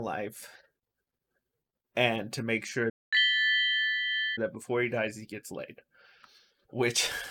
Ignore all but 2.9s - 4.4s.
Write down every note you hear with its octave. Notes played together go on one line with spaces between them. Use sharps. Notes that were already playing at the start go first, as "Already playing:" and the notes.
A6 B6 G7